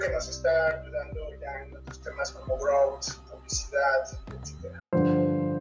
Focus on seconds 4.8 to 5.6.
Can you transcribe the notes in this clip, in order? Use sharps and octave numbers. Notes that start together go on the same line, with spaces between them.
G2 D3 F3 C5